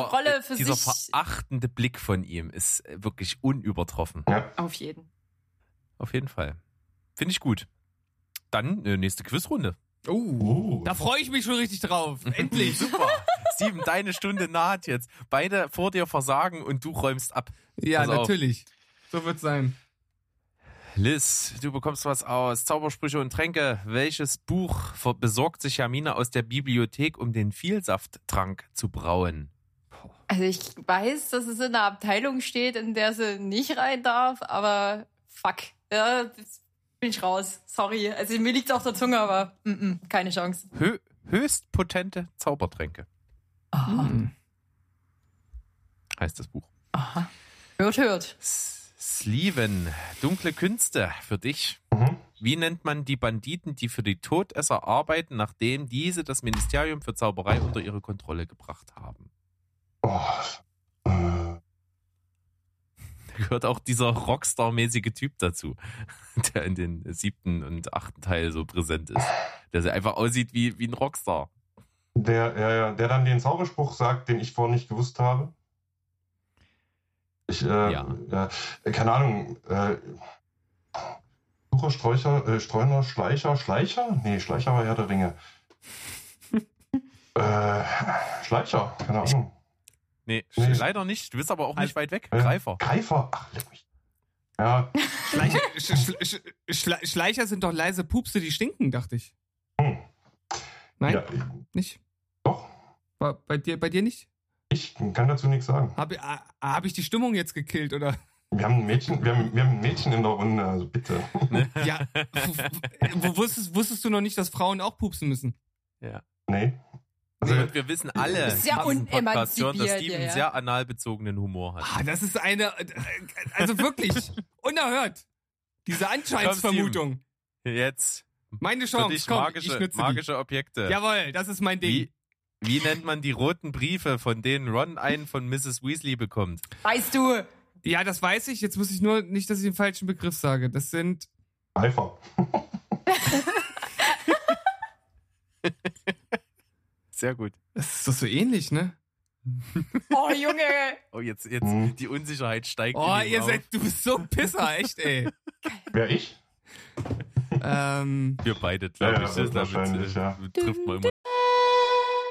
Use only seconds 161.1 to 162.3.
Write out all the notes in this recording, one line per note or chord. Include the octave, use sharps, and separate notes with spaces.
B4